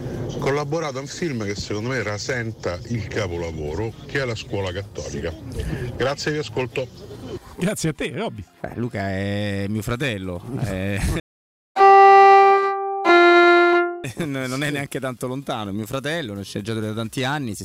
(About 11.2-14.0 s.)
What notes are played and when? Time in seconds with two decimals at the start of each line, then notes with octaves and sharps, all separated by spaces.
11.77 G4
13.06 F4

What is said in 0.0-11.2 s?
collaborato a un film che secondo me rasenta il capolavoro che è la scuola cattolica. Grazie vi ascolto. Grazie a te, Robby. Eh, Luca è mio fratello, eh,